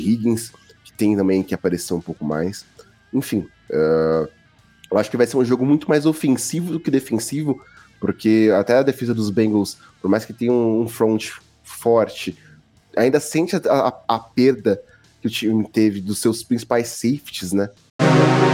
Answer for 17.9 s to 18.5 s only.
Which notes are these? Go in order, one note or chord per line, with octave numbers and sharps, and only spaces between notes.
C3 D#3 F#3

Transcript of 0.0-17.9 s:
Higgins, que tem também que aparecer um pouco mais. Enfim, uh, eu acho que vai ser um jogo muito mais ofensivo do que defensivo, porque até a defesa dos Bengals, por mais que tenha um, front forte, ainda sente a, a, a, perda que o time teve dos seus principais safeties, né?